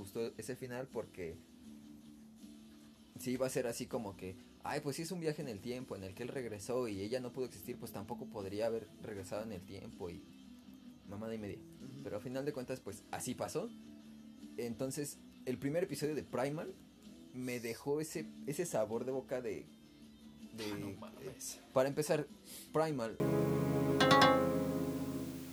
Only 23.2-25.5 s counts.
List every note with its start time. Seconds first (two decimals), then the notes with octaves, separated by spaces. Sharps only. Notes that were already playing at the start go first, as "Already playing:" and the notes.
Already playing: F2 C#3 E3 G#3
24.00 C4
24.11 C#4
24.21 C4